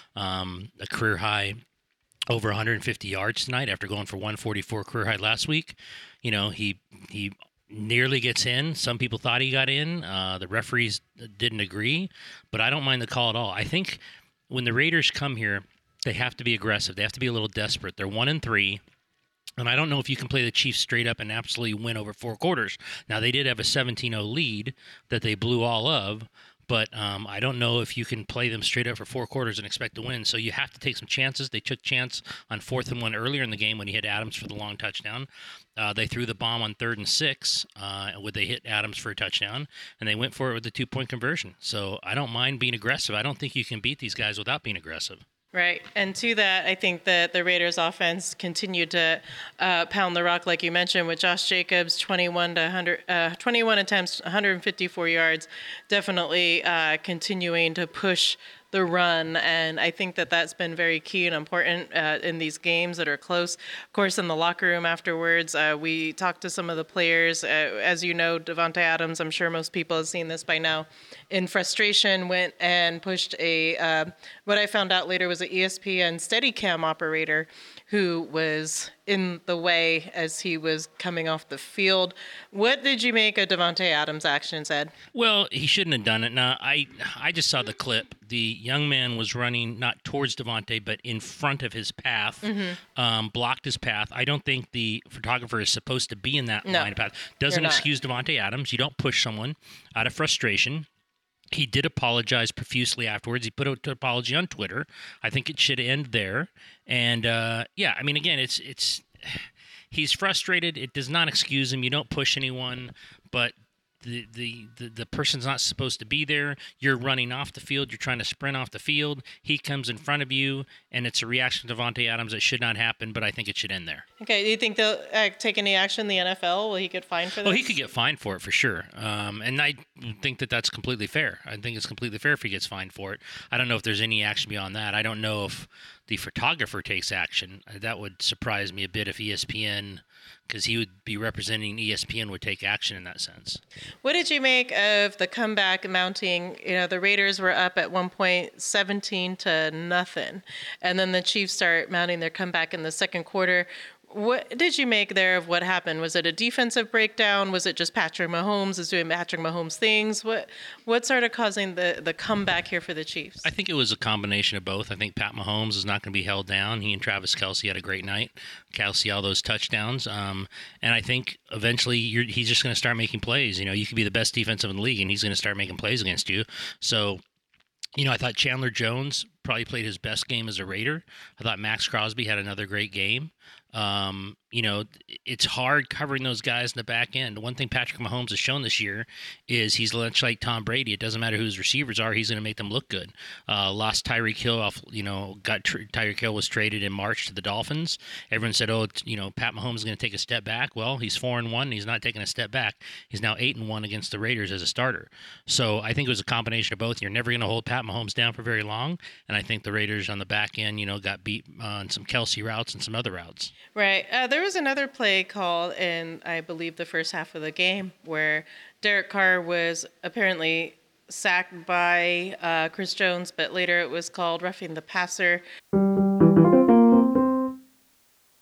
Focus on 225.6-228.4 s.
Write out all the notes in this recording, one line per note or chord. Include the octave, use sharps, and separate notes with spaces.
G3
G3
E3 G3
E3
F4
C4
A#3 F4
C4
C4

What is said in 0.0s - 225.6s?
um, a career high over 150 yards tonight after going for 144 career high last week. You know, he he nearly gets in. Some people thought he got in. Uh, the referees didn't agree, but I don't mind the call at all. I think when the Raiders come here, they have to be aggressive. They have to be a little desperate. They're one and three. And I don't know if you can play the Chiefs straight up and absolutely win over four quarters. Now, they did have a 17 0 lead that they blew all of, but um, I don't know if you can play them straight up for four quarters and expect to win. So you have to take some chances. They took chance on fourth and one earlier in the game when he hit Adams for the long touchdown. Uh, they threw the bomb on third and six uh, when they hit Adams for a touchdown, and they went for it with the two point conversion. So I don't mind being aggressive. I don't think you can beat these guys without being aggressive. Right. And to that, I think that the Raiders offense continued to uh, pound the rock, like you mentioned, with Josh Jacobs, 21 to 100, uh, 21 attempts, 154 yards, definitely uh, continuing to push the run. And I think that that's been very key and important uh, in these games that are close. Of course, in the locker room afterwards, uh, we talked to some of the players. Uh, as you know, Davante Adams, I'm sure most people have seen this by now, in frustration went and pushed a, uh, what I found out later was an ESPN Steadicam operator who was in the way as he was coming off the field. What did you make of Davante Adams' actions, Ed? Well, he shouldn't have done it. Now, I I just saw the clip. The young man was running not towards Davante, but in front of his path, mm-hmm. um, blocked his path. I don't think the photographer is supposed to be in that no, line of path. Doesn't excuse Davante Adams. You don't push someone out of frustration. He did apologize profusely afterwards. He put out an apology on Twitter. I think it should end there. And uh, yeah, I mean, again, it's it's he's frustrated. It does not excuse him. You don't push anyone, but the, the, the, the person's not supposed to be there. You're running off the field. You're trying to sprint off the field. He comes in front of you, and it's a reaction to Davante Adams that should not happen, but I think it should end there. Okay. Do you think they'll uh, take any action in the NFL? Will he get fined for that? Well, he could get fined for it for sure. Um, and I think that that's completely fair. I think it's completely fair if he gets fined for it. I don't know if there's any action beyond that. I don't know if the photographer takes action. Uh, that would surprise me a bit if ESPN because he would be representing ESPN would take action in that sense. What did you make of the comeback mounting? You know, the Raiders were up at one point 17 to nothing, and then the Chiefs start mounting their comeback in the second quarter. What did you make there of what happened? Was it a defensive breakdown? Was it just Patrick Mahomes is doing Patrick Mahomes things? What what started causing the the comeback here for the Chiefs? I think it was a combination of both. I think Pat Mahomes is not going to be held down. He and Travis Kelce had a great night. Kelce all those touchdowns, um, and I think eventually he's just going to start making plays. You know, you could be the best defensive in the league, and he's going to start making plays against you. So you know, I thought Chandler Jones probably played his best game as a Raider. I thought Maxx Crosby had another great game. Um, you know, it's hard covering those guys in the back end. One thing Patrick Mahomes has shown this year is he's much like Tom Brady. It doesn't matter who his receivers are; he's going to make them look good. Uh, lost Tyreek Hill off. You know, got Tyreek Hill was traded in March to the Dolphins. Everyone said, "Oh, you know, Pat Mahomes is going to take a step back." Well, he's four and one. And he's not taking a step back. He's now eight and one against the Raiders as a starter. So I think it was a combination of both. You're never going to hold Pat Mahomes down for very long, and I think the Raiders on the back end, you know, got beat on some Kelce routes and some other routes. Right. Uh, there was another play called in, I believe, the first half of the game where Derek Carr was apparently sacked by uh, Chris Jones, but later it was called roughing the passer.